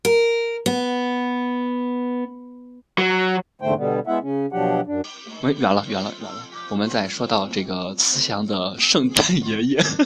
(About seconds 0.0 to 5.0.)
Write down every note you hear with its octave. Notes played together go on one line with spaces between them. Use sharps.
A#4
B3
F#3
E2 G#2 D3 A3 C5 G5
B2 D3 G3 B3
G#3 B3 E4 E5 F#5
C#3 C#4
B2 F3 F#3 D4 G4 F#5
F#2 D4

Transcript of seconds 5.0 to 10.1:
喂，远了远了远了。我们再说到这个慈祥的圣诞爷爷，